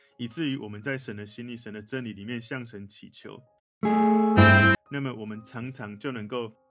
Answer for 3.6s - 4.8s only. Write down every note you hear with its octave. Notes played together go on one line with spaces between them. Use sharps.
A3 G#4
G2 C4 E4